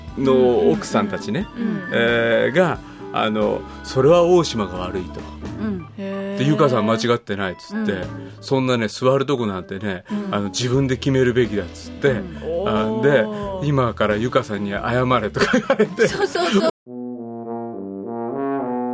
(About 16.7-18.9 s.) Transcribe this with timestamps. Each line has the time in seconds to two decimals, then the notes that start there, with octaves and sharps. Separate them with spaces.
16.87 B2
17.16 A#2
17.46 A#2
17.74 G2
18.04 A#2
18.32 C#3
18.61 B2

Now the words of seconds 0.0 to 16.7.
の奥さんたちね、うん。えーがあのそれは大島が悪いと。うん。で、ゆかさん間違ってないっつって、うそんなね、座るとこなんてね、うん。あの、自分で決めるべきだっつって、あおでー、今からゆかさんに謝れとか言われて、そうそうそうそう。